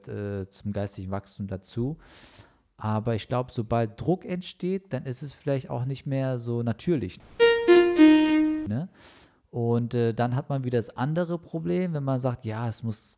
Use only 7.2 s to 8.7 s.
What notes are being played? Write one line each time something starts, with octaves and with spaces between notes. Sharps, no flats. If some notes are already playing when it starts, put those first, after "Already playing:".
A#4
F4
D#4